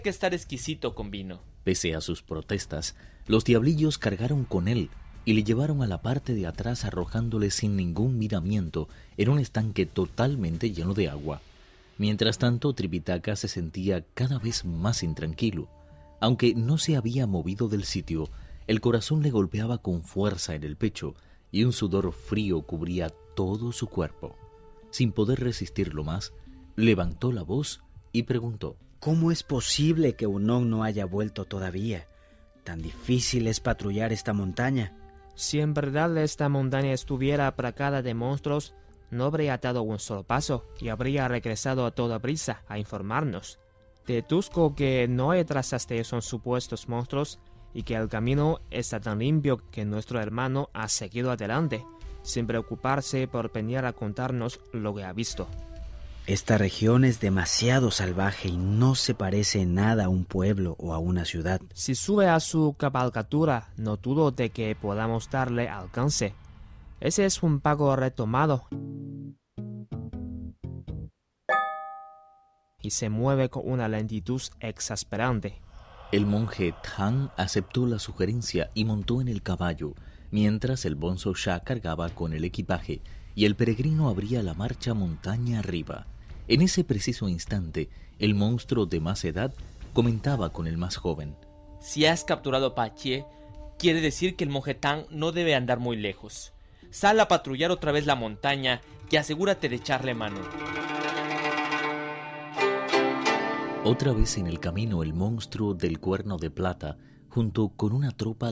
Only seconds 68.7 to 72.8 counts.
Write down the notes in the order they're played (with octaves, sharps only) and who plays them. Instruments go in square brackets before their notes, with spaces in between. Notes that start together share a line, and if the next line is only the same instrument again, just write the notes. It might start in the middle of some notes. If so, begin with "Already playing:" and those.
[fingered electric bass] A2 D3 C#4
A#2 G#3
F2 A2 D3 A#3
D1 E2 G#3 B3
F2 C3
E1 C2 G#2 D#3
[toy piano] D#5 G5 D#6